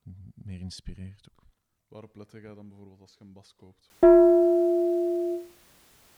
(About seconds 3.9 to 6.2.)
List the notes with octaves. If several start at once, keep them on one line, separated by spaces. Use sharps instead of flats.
F4 E5